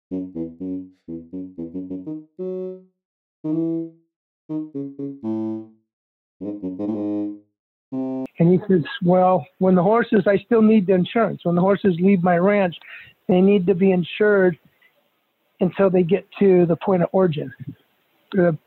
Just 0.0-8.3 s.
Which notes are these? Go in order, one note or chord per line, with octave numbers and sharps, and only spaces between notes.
F#2
E2
F#2
E2
F#2
E2
F#2
F#2
D#3
F#3
D#3
E3
D#3
C#3
C#3
A2
F#2
G#2
F#2
G#2
A2
G#2
C3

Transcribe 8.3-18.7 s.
And he says, "Well, when the horses, I still need the insurance. When the horses leave my ranch, they need to be insured until they get to the point of origin, uh,